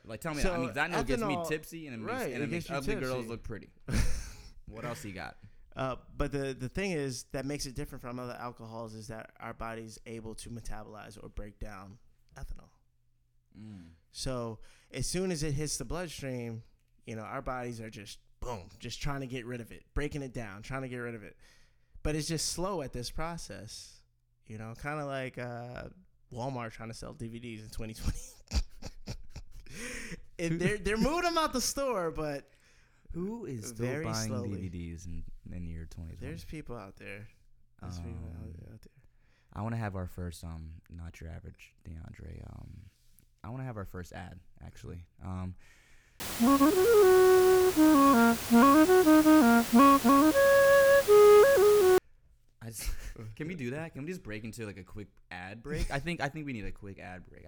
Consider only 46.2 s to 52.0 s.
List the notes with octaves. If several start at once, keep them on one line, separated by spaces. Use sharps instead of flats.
A#3
C#4
C#4
D#4
G#4
F#4
A#4
G#4
F#4
D#4
C#4
A#3
A#3
C#4
D#4
F#4
D#4
D#4
A#3
A#3
C#4
A#3
C#4
D#4
C#5
G#4
C#5
F#4
G#4
F#4